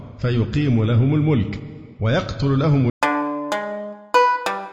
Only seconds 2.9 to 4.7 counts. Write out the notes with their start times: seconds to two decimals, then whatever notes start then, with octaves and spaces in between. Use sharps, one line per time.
3.03 D3
3.52 G#3
4.14 B4
4.46 G3